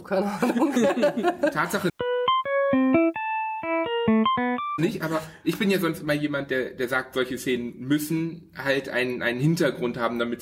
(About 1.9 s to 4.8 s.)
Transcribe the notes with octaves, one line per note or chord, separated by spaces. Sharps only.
B4
C6
C#5
C4
E4
A5
E4
A#4
A3
C6
B3
D6